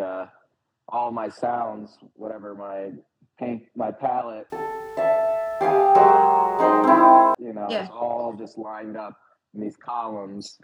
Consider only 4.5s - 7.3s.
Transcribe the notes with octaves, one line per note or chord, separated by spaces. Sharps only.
A4
E5 A5
G4 F5 G#5 D#6
F#3 G#3 A#4 E6
G#3 D#4 C5 G5
C4 E4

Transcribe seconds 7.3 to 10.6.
you know, yeah. it's all just lined up in these columns